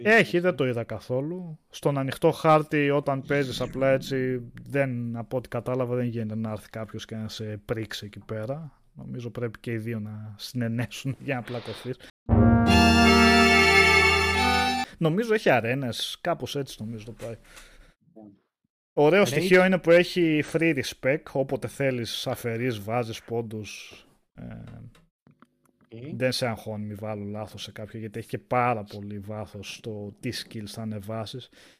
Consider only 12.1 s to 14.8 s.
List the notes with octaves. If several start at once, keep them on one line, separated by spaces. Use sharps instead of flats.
A#1 D#2 G#2 A#3
E2 G3 F5 A5
G4 A4
B3 G5 A5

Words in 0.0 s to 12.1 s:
Έχει, δεν το είδα καθόλου. Στον ανοιχτό χάρτη, όταν παίζεις απλά έτσι, δεν, από ό,τι κατάλαβα, δεν γίνεται να έρθει κάποιος και να σε πρίξει εκεί πέρα. Νομίζω πρέπει και οι δύο να συνενέσουν για να πλακωθείς.